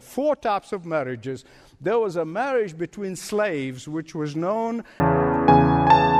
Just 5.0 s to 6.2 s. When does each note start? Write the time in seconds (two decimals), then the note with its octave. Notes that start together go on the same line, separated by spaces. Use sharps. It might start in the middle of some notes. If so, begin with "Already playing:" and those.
Already playing: E2 C#3 E3 A5
5.48 E2 C#3 E3 G#5
5.87 G#5
5.90 A5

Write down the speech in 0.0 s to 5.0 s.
Four types of marriages. There was a marriage between slaves, which was known